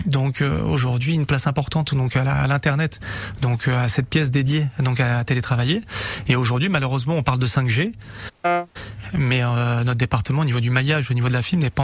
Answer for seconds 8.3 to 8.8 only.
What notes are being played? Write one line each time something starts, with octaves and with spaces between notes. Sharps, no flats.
F3